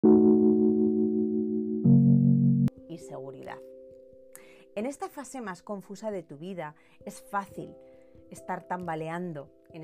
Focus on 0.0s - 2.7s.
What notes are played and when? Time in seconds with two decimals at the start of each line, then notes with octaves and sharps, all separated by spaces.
0.04 A3 D#4 F#4
1.84 C#3 F#3 A#3